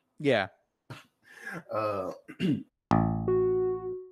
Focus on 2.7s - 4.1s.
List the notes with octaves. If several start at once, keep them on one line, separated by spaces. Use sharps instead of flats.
A1
F#4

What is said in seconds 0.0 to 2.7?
yeah. Uh,